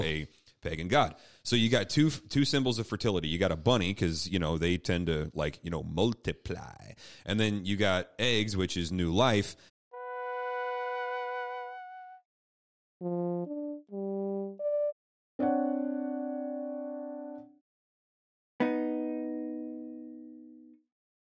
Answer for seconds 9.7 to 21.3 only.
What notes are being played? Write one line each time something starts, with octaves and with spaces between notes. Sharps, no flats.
B4 F#5
F3
D4
G3
D5
C4 D4 C#5 F#5
B3 D#4